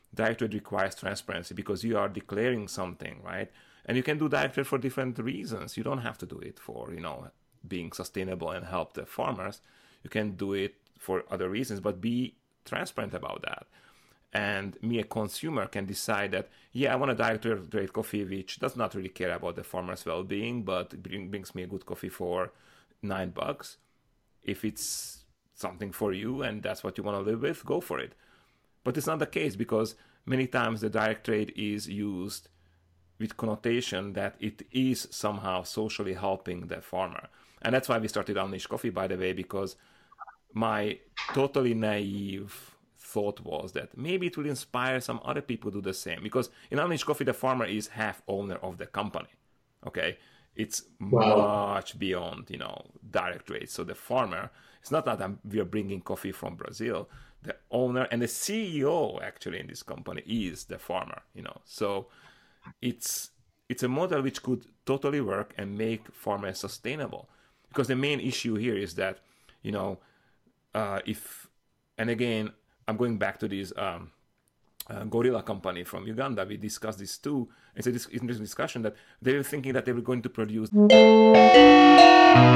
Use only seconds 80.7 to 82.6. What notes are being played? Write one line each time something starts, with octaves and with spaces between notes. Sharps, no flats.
G#3
A3 C5 E5
F4 F#5
D4 B4
D#4 E5 F5
B2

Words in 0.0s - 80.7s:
direct trade requires transparency because you are declaring something, right? and you can do direct trade for different reasons you don't have to do it for you know being sustainable and help the farmers you can do it for other reasons but be transparent about that. And me a consumer can decide that yeah i want a direct trade coffee which does not really care about the farmer's well-being but bring, brings me a good coffee for nine bucks. If it's something for you and that's what you want to live with go for it. But it's not the case because many times the direct trade is used with connotation that it is somehow socially helping the farmer. And that's why we started Unleash Coffee, by the way, because my totally naive thought was that maybe it will inspire some other people to do the same. Because in Unleash Coffee, the farmer is half owner of the company. Okay, it's wow. much beyond you know direct trade. So the farmer, it's not that I'm, we are bringing coffee from Brazil. The owner and the CEO actually in this company is the farmer. You know, so it's it's a model which could totally work and make farmers sustainable. Because the main issue here is that you know uh, if and again I'm going back to this. Um, uh, gorilla company from Uganda, we discussed this too. It's a dis- interesting discussion that they were thinking that they were going to produce